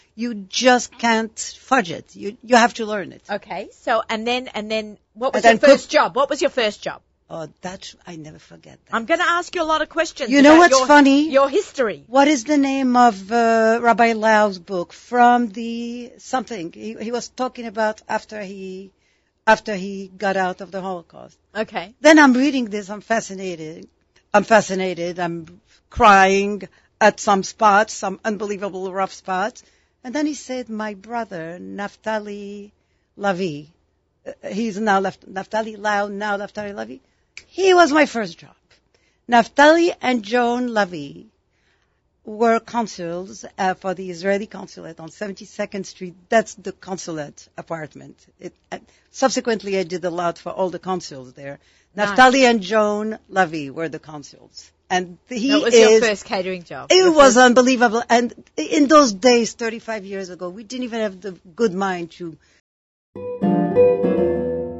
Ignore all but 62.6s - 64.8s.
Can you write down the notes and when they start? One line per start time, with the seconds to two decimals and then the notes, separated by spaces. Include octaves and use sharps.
63.16 B4
63.41 D3 F3 G3 G#3 D4
63.71 G4 B4
64.03 F#3 A#3 C4 E4
64.17 E2 F4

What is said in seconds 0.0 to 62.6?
You just can't fudge it. You you have to learn it. Okay, so and then and then what was And your first job? What was your first job? Oh, that I never forget that. I'm going to ask you a lot of questions. You know what's your, funny? Your history. What is the name of uh, Rabbi Lau's book from the something he, he was talking about after he after he got out of the Holocaust? Okay. Then I'm reading this. I'm fascinated. I'm fascinated. I'm crying at some spots, some unbelievable rough spots. And then he said, "My brother Naftali Lavi, uh, he's now left Naftali Lau, now Naftali Lavi. He was my first job. Naftali and Joan Lavi were consuls uh, for the Israeli consulate on 72nd Street. That's the consulate apartment. It, uh, subsequently, I did a lot for all the consuls there. Nice. Naftali and Joan Levy were the consuls. And he that was is, your first catering job. it was unbelievable. And in those days, 35 years ago, we didn't even have the good mind to